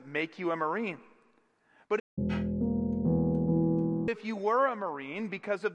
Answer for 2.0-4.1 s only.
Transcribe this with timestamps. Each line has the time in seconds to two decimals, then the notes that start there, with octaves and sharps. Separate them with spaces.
2.17 E1
2.61 A#3
3.05 E2
3.48 E3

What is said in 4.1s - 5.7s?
if you were a Marine, because of